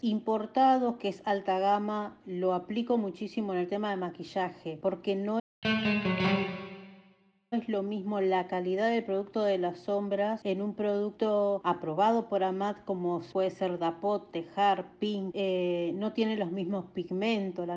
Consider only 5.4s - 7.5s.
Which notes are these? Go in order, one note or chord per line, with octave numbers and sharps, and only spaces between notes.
A3
G#3
F#3
F#3
G3